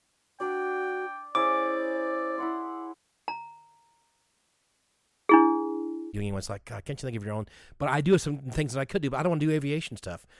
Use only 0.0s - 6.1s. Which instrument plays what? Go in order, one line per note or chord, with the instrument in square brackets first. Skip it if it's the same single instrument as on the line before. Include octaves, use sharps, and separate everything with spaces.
[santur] D4 D5 [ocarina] F#4 [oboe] G5
[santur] C#4 E4 G#4 [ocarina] C5 [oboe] D5 [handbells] D6
[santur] E4 F#5 C6
[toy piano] A#5
D4 E4 G#4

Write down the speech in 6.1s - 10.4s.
doing. Anyway. It's like, God, can't you think of your own? But I do have some things that I could do, but I don't want to do aviation stuff.